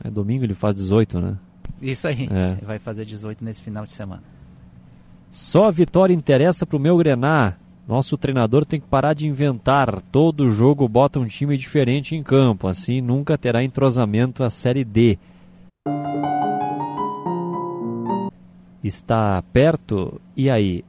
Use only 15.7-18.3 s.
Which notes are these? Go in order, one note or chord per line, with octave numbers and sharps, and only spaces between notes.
D3 F5
F5
D3
F#5
G#3 F#5
G#5
D3
A#5
G#3 B5
F3 A#5
F3 B5
A#2
A5
G3 A#5